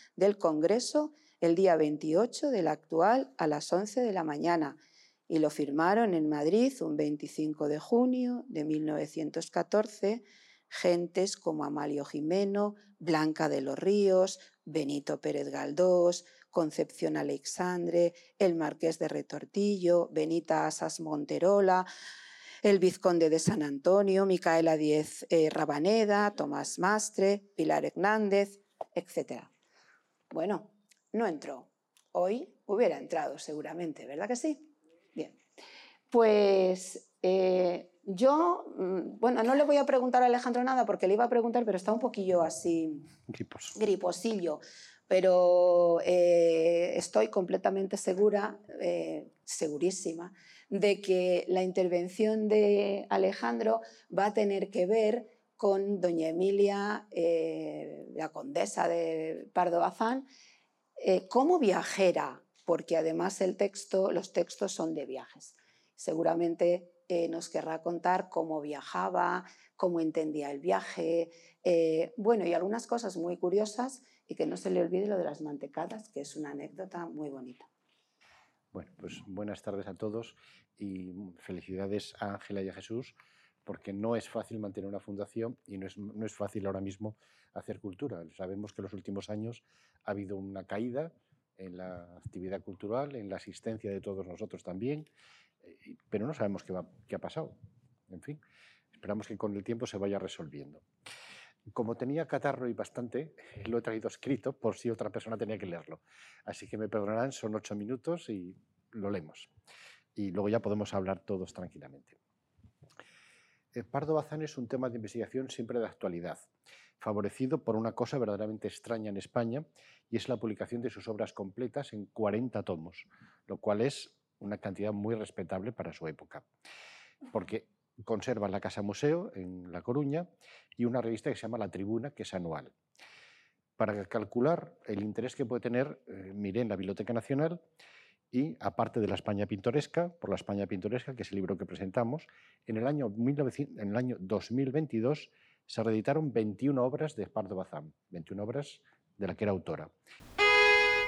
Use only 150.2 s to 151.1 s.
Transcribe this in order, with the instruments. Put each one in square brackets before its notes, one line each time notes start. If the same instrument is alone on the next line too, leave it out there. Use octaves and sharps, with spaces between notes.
[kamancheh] G#4 B4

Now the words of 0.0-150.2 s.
del Congreso el día 28 del actual a las 11 de la mañana y lo firmaron en Madrid un 25 de junio de 1914 gentes como Amalio Jimeno, Blanca de los Ríos, Benito Pérez Galdós, Concepción Alexandre, el Marqués de Retortillo, Benita Asas Monterola, el vizconde de San Antonio, Micaela Diez eh, Rabaneda, Tomás Mastre, Pilar Hernández, etc. Bueno, no entró. Hoy hubiera entrado seguramente, ¿verdad que sí? Bien, pues eh, yo, mm, bueno, no le voy a preguntar a Alejandro nada porque le iba a preguntar, pero está un poquillo así griposillo. Pero eh, estoy completamente segura, eh, segurísima, de que la intervención de Alejandro va a tener que ver con doña Emilia, la condesa de Pardo Bazán, como viajera porque además los textos son de viajes. Seguramente eh, nos querrá contar cómo viajaba, cómo entendía el viaje, eh, bueno, y algunas cosas muy curiosas y que no se le olvide lo de las mantecadas, que es una anécdota muy bonita. Bueno, pues buenas tardes a todos y felicidades a Ángela y a Jesús, porque no es fácil mantener una fundación y no es, no es fácil ahora mismo hacer cultura. Sabemos que en los últimos años ha habido una caída, en la actividad cultural, en la asistencia de todos nosotros también, eh, pero no sabemos qué, qué ha pasado. En fin, esperamos que con el tiempo se vaya resolviendo. Como tenía catarro y bastante, lo he traído escrito por si otra persona tenía que leerlo. Así que me perdonarán, son ocho minutos y lo leemos. Y luego ya podemos hablar todos tranquilamente. El Pardo Bazán es un tema de investigación siempre de actualidad, favorecido por una cosa verdaderamente extraña en España, y es la publicación de sus obras completas en 40 tomos, lo cual es una cantidad muy respetable para su época, porque conserva la Casa Museo en La Coruña y una revista que se llama La Tribuna, que es anual. Para calcular el interés que puede tener, eh, miré en la Biblioteca Nacional y aparte de la España pintoresca, por la España pintoresca, que es el libro que presentamos, en el año, 1900, en el año 2022 se reeditaron 21 obras de Pardo Bazán, 21 obras de la que era autora,